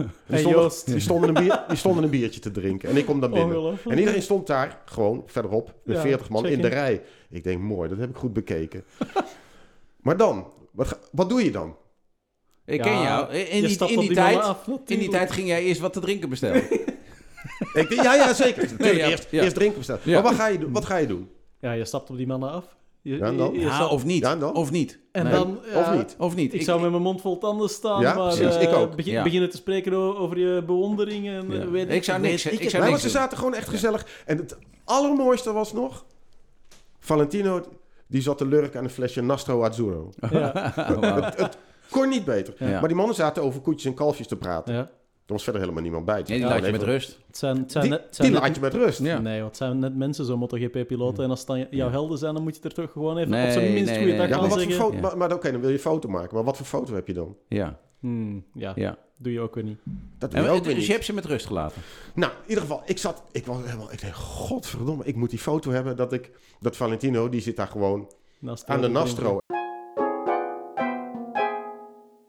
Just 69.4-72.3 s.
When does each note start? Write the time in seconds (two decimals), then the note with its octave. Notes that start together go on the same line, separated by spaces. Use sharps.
69.50 F4 G#5
69.97 C4 E4 G#4 A4 C#5
70.26 F4 G#4 B4 D5 F#5 G5
70.77 B3 C5 E5 G5
71.15 A#3
71.35 G#4 C5 E5 G5 G#5